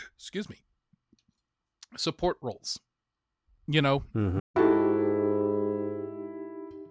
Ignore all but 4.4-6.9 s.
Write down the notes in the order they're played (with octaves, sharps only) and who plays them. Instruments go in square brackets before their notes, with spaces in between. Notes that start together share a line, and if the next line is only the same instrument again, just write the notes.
[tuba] G#2 [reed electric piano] D#4 G4 [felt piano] E4 [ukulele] F#4 A4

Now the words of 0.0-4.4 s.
Excuse me. Support roles. You know, Mhm.